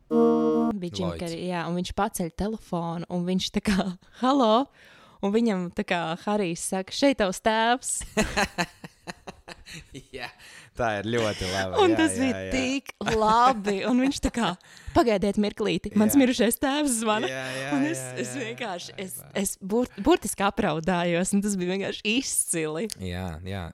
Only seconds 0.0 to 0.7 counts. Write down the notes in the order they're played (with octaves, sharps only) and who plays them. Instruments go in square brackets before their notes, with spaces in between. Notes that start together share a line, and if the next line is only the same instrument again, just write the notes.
[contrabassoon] D#3 [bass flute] A#3
[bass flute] A#3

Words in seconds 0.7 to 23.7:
bija. Carrey, jā, un viņš paceļ telefonu, un viņš tā kā, halo, un viņam tā kā Harijs saka, šeit tavs tēvs. jā, tā ir ļoti labi. Un jā, tas jā, bija jā. tik labi, un viņš tā kā, pagaidiet mirklīti, mans Jā. mirušais tēvs zvana. Jā, jā, Un es, jā, es jā, jā. vienkārši, es, es bur, burtiski apraudājos, un tas bija vienkārši izcili. Jā, jā.